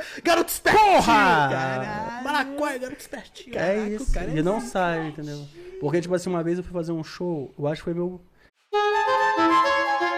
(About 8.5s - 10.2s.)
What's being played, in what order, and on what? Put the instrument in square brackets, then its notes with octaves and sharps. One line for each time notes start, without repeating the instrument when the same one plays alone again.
[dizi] G#4
A5
C5
A5
E4
C6
C#5
G#5
F4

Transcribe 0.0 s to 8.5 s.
garotos Porra! espertinhos, caralho. Maracóia, garoto espertinho. É isso, cara e não sai, entendeu? Porque, tipo assim, uma vez eu fui fazer um show, eu acho que foi meu